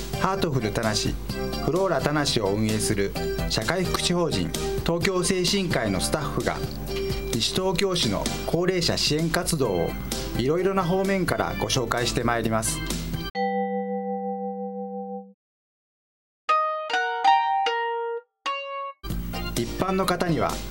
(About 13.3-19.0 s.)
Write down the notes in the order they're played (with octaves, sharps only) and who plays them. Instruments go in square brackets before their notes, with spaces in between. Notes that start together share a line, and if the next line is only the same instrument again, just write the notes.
[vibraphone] G3 B4 G5
[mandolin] D#5
A#4 F#5
G5 A#5
A#4
C#5